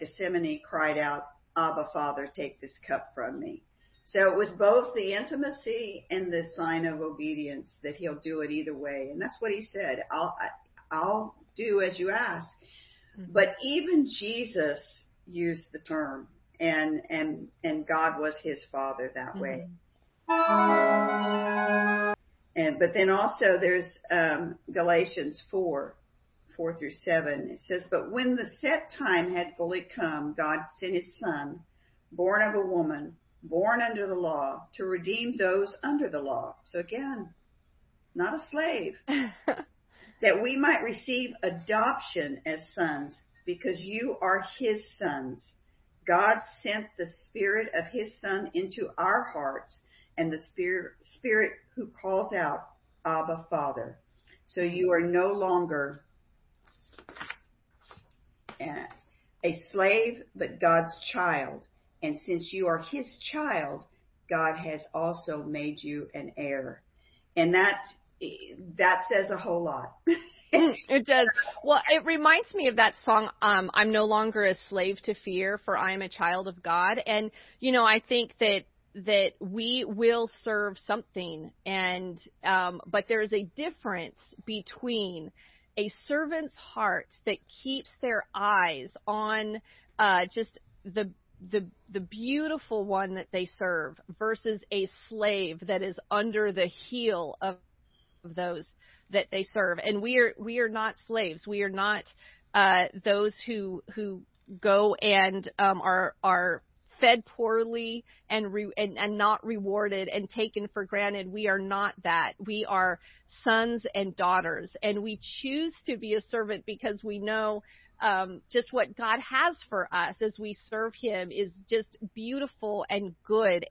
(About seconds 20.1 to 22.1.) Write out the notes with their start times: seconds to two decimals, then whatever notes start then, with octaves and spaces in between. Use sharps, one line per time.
20.29 E4 A5
20.38 E6
20.48 G#3 D6
20.58 F#5
20.68 C#4 E5
20.88 G#3
21.08 G#3 F#5
21.20 B5
21.26 G#3
21.33 A5
21.45 G#3 G#5
21.56 F#5
21.67 G#3 G#5
21.86 G#4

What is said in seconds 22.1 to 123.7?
And but then also there's um, Galatians four, four through seven. It says, "But when the set time had fully come, God sent His Son, born of a woman, born under the law, to redeem those under the law." So again, not a slave, that we might receive adoption as sons because you are his sons. God sent the spirit of his son into our hearts and the spirit, spirit who calls out, Abba Father. So you are no longer a slave, but God's child. And since you are his child, God has also made you an heir. And that, that says a whole lot. It does. Well, it reminds me of that song, um, I'm no longer a slave to fear, for I am a child of God. And, you know, I think that that we will serve something and um but there is a difference between a servant's heart that keeps their eyes on uh just the the the beautiful one that they serve versus a slave that is under the heel of those that they serve. And we are we are not slaves. We are not uh, those who who go and um, are are fed poorly and, re- and and not rewarded and taken for granted. We are not that. We are sons and daughters, and we choose to be a servant because we know um, just what God has for us as we serve Him is just beautiful and good.